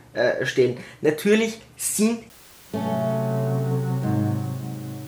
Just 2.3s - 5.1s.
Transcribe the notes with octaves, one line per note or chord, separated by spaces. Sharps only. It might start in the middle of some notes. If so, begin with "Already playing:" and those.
C3 F#3 A3 C#4
G#2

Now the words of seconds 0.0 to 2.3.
hinstellen. Natürlich sind